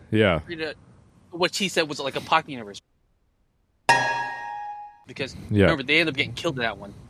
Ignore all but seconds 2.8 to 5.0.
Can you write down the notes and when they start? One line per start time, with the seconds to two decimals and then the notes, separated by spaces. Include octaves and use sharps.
3.89 G#5 A#5 A#6